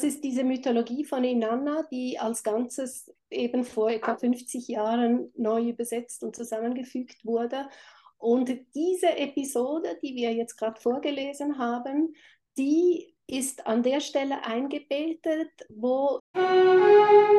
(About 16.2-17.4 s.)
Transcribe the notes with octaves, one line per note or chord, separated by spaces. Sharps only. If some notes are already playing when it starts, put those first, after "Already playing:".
F#4
G#4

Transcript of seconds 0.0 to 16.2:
ist diese Mythologie von Inanna, die als Ganzes eben vor etwa 50 Jahren neu übersetzt und zusammengefügt wurde. Und diese Episode, die wir jetzt gerade vorgelesen haben, die ist an der Stelle eingebettet, wo